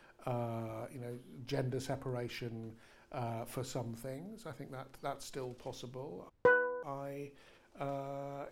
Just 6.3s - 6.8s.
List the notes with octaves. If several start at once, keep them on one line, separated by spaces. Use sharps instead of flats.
B4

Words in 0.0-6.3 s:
uh, you know, gender separation uh, for some things. I think that that's still possible.